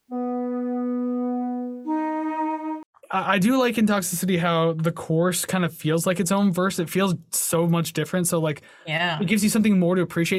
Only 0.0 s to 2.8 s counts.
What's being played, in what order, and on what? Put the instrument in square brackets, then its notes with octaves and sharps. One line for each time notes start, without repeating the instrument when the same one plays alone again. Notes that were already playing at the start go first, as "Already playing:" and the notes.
[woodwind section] B3
[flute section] D#4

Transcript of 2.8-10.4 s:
I, I do like in Toxicity how the chorus kind of feels like its own verse. It feels so much different. So like yeah, it gives you something more to appreciate.